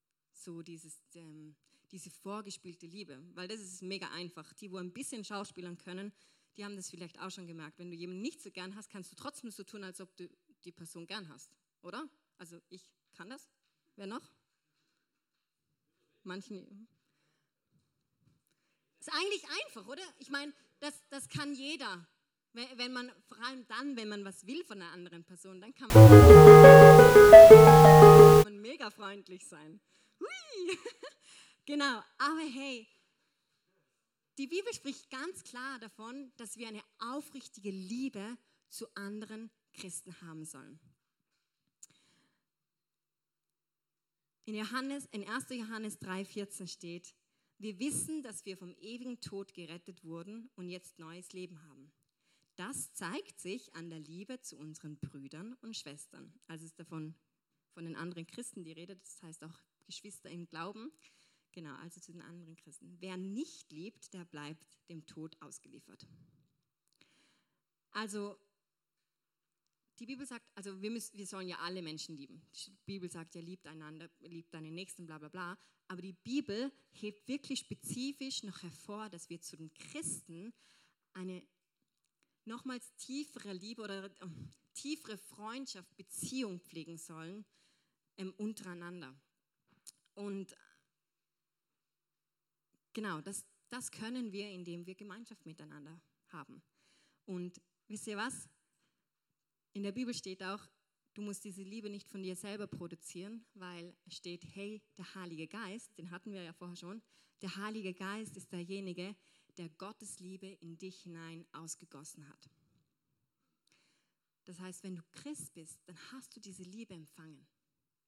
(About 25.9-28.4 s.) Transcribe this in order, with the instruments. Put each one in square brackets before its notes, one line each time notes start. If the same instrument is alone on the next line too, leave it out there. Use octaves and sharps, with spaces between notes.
[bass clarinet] A2 [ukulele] B4
[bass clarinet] G#2 [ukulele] G#4
[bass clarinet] E2
[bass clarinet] D#3 [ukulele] G#4
[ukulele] G#4
C#5
G#4
B4
G#4
E5
[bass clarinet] D#3 [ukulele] A4
[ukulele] G#5
D#5
G#4
G#4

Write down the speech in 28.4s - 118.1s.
man mega freundlich sein. Hui! genau, aber hey, die Bibel spricht ganz klar davon, dass wir eine aufrichtige Liebe zu anderen Christen haben sollen. In, Johannes, in 1. Johannes 3,14 steht, wir wissen, dass wir vom ewigen Tod gerettet wurden und jetzt neues Leben haben. Das zeigt sich an der Liebe zu unseren Brüdern und Schwestern. Also ist davon von den anderen Christen die Rede, das heißt auch Geschwister im Glauben. Genau, also zu den anderen Christen. Wer nicht liebt, der bleibt dem Tod ausgeliefert. Also die Bibel sagt, also wir, müssen, wir sollen ja alle Menschen lieben. Die Bibel sagt ja, liebt einander, liebt deinen Nächsten, bla bla bla. Aber die Bibel hebt wirklich spezifisch noch hervor, dass wir zu den Christen eine nochmals tiefere Liebe oder äh, tiefere Freundschaft, Beziehung pflegen sollen ähm, untereinander. Und genau, das, das können wir, indem wir Gemeinschaft miteinander haben. Und wisst ihr was? In der Bibel steht auch, du musst diese Liebe nicht von dir selber produzieren, weil es steht, hey, der Heilige Geist, den hatten wir ja vorher schon, der Heilige Geist ist derjenige, der Gottes Liebe in dich hinein ausgegossen hat. Das heißt, wenn du Christ bist, dann hast du diese Liebe empfangen.